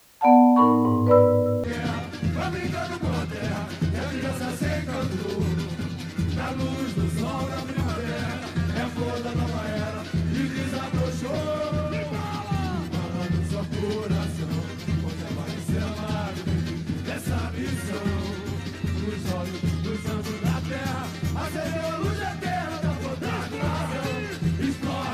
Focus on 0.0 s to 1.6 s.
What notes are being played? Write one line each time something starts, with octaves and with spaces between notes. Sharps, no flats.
B3 D5 F#5 A5
A2 D#4 A#4 B5 C#6
G#2
B4 D5 B5 E6
E6